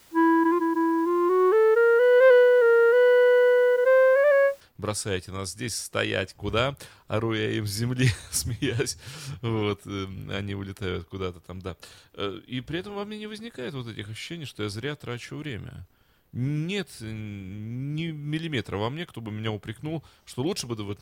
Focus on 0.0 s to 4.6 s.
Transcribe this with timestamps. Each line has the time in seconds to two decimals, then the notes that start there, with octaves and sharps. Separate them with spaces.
0.14 E4
0.44 E4
0.52 F4
0.60 E4
0.75 E4
1.06 F4
1.29 F#4
1.52 A4
1.76 A#4
1.99 B4
2.20 C5
2.30 B4
2.61 A#4
2.92 B4
3.77 B4
3.85 C5
4.16 C#5
4.23 D5
4.31 C#5